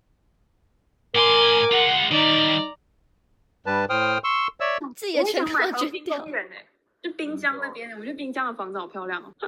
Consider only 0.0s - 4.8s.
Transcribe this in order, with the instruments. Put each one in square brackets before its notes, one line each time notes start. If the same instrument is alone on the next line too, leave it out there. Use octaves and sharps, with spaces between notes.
[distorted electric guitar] A2 C6 [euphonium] A#4 [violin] G#5 D6
[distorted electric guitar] G#3 F4 [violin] F#5
[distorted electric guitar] D#3 G3 [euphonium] D#4 [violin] D5 A#5
[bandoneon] G2 G3 B4 A5
A2 C5 G5 D#6 F6
C6 C#6 E6
C#5 D5 E5 E6